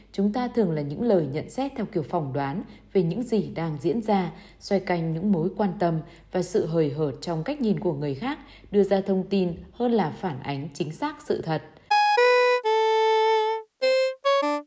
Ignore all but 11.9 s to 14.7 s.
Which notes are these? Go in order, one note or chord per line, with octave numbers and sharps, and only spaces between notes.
G#5
B4
A4
C5
C#5
D4